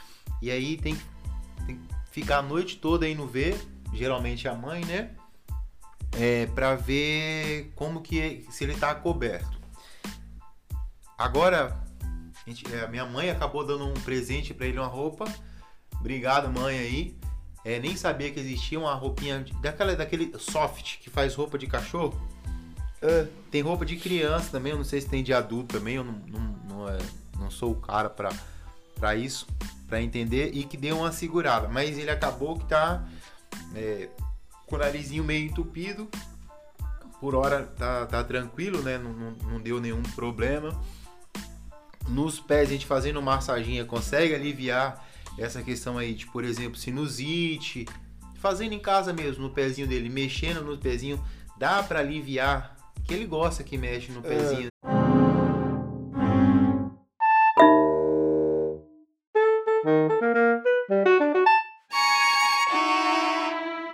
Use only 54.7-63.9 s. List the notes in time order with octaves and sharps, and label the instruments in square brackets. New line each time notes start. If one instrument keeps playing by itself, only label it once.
[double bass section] E2 B2 D3 F3 G#3 C4
G1 A2 G3 C4 C#4
[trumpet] A5
[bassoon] D#2 [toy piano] D#4 E5 B5
[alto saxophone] A4
A4
D#3
A4
A#3
A#3
B4
G3
F#4
D4
F#4
A5
[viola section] G#5 [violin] A#5 C#7 [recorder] C#6
[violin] D#4 F#4 [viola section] E4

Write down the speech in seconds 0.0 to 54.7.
E aí tem, tem que ficar a noite toda aí no ver, geralmente a mãe, né? É, para ver como que se ele está coberto. Agora, a, gente, é, a, minha mãe acabou dando um presente para ele, uma roupa. Obrigado, mãe aí. É, nem sabia que existia uma roupinha daquela, daquele soft que faz roupa de cachorro. É. Tem roupa de criança também, eu não sei se tem de adulto também, eu não, não, não, é, não sou o cara para isso, para entender, e que deu uma segurada. Mas ele acabou que tá é, com o narizinho meio entupido. Por hora tá, tá tranquilo, né? Não, não, não deu nenhum problema. Nos pés, a gente fazendo massaginha consegue aliviar essa questão aí de, por exemplo, sinusite. Fazendo em casa mesmo, no pezinho dele, mexendo no pezinho, dá para aliviar. Que ele gosta que mexe no pezinho é.